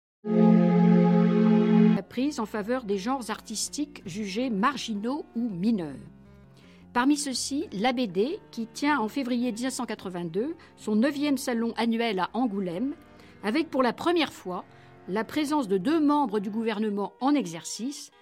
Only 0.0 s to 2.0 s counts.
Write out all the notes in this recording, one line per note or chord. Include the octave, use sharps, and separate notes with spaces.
F3 A3 G#4